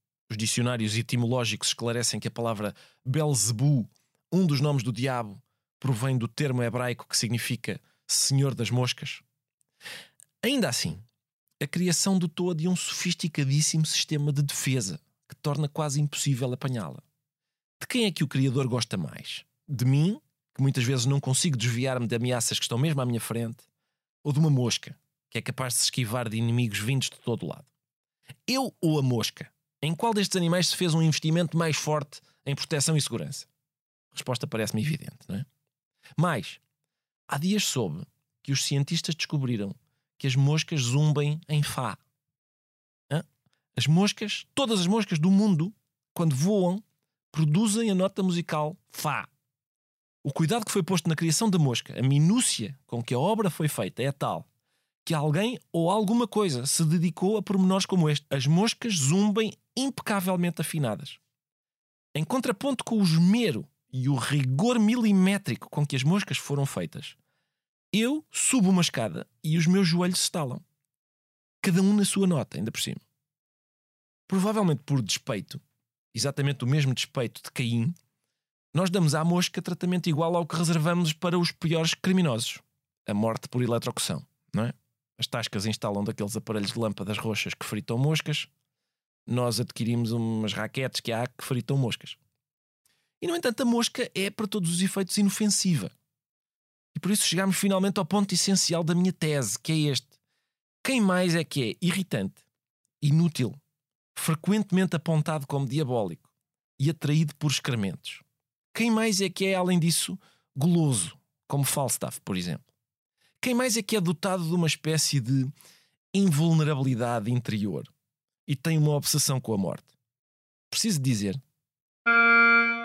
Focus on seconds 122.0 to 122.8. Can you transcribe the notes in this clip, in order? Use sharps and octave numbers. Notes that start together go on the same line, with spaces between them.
A#3